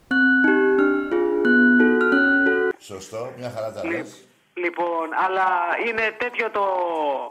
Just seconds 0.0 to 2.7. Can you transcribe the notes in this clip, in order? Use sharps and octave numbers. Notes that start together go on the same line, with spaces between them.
C4 F#6
D#4 G4
D4 F6
F4 G#4
B3 F#6
D#4 F#4 A4
F6
C#4 F#6
F#4 A4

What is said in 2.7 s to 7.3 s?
Σωστό. Μια χαρά τα Λι- λες. Λοιπόν, αλλά είναι τέτοιο το.